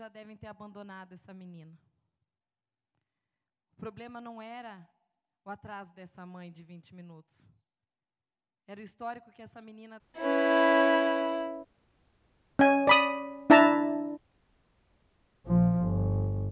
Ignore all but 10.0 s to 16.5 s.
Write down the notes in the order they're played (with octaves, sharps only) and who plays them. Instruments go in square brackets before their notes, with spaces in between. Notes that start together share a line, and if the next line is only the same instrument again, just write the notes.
[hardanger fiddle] C#4 B4 [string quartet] E4
[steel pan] C#4 G#5
D5 B5 D#6
D4 E4 E5 A5 A#5
[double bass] A#1 F3
G1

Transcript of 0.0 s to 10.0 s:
já devem ter abandonado essa menina. O problema não era o atraso dessa mãe de 20 minutos. Era o histórico que essa menina